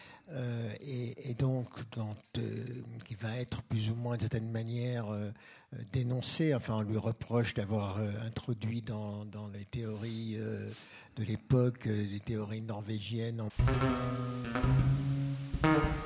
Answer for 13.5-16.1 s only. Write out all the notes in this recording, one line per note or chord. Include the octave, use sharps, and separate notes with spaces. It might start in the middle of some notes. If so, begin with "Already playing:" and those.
B2
C3
B2
C3
B2
A#2
B2
C3
C#3
C#3
D#3
D3
C#3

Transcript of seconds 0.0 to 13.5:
Euh, et, donc, euh, qui va être plus ou moins d'une certaine manière euh, dénoncé. Enfin, on lui reproche d'avoir introduit dans, les théories de l'époque les théories norvégiennes en